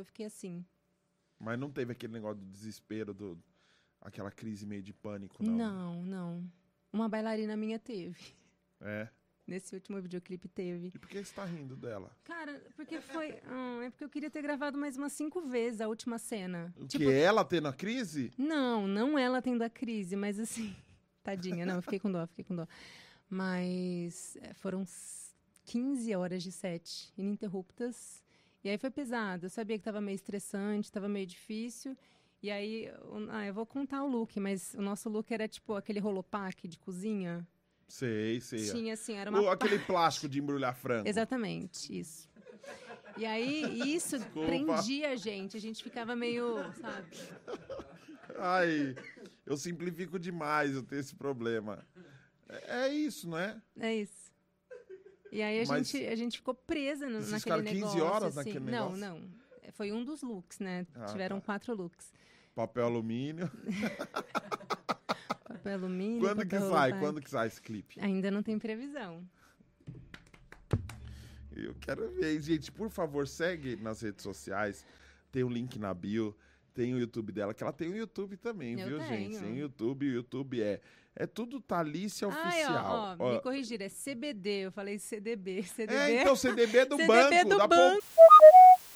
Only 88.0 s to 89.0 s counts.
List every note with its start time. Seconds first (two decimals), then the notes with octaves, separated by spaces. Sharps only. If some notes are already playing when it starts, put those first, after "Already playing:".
88.18 E5
88.30 D#6
88.41 D#5
88.53 F#5